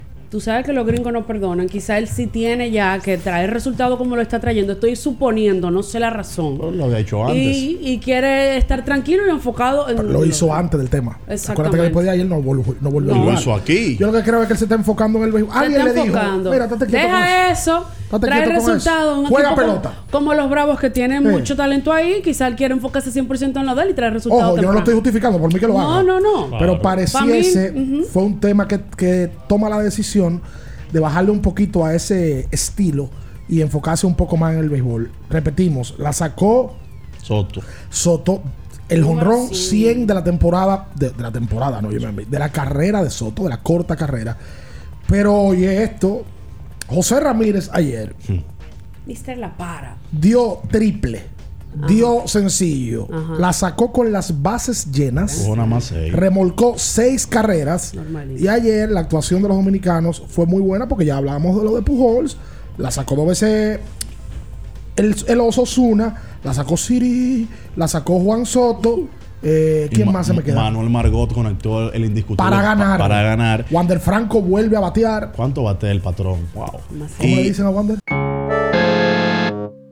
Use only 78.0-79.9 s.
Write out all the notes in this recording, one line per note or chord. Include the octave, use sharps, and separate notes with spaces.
C#2 C#7
A4 D5 E5
G#2 F3 A3 G#4 C5 G#6